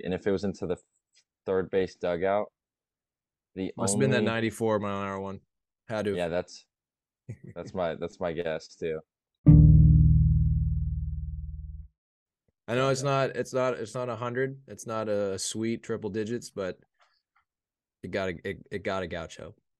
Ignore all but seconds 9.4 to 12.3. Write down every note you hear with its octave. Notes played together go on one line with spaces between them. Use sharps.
D#1 A#1 D#3 D4